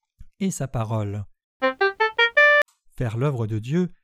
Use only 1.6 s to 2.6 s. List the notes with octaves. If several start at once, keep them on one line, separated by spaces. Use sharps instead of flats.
C4
G4
A4
A#4
D5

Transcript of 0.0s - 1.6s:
et sa parole.